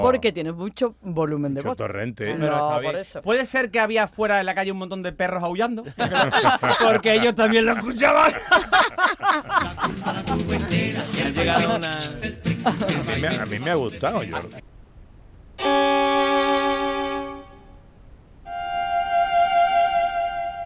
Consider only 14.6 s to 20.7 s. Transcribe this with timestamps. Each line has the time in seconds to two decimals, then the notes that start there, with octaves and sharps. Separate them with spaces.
15.59 C#4 G4
18.50 F5 G5